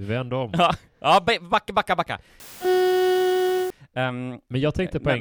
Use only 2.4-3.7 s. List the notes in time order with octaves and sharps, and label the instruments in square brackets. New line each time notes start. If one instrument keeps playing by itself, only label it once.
[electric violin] F#4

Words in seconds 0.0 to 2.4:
Vänd om. Ja, ja ba- backa, backa, backa.